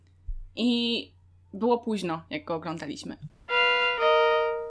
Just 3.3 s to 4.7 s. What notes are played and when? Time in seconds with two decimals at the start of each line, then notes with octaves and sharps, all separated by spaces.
3.50 B4 F5
3.99 A#4 D#5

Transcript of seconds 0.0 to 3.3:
I było późno, jak go oglądaliśmy.